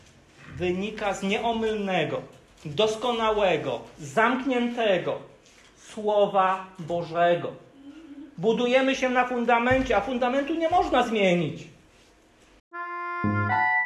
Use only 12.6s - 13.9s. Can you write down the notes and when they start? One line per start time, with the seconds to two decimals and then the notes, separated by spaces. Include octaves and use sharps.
12.74 F4
13.24 G#2
13.49 F#5 A5 B5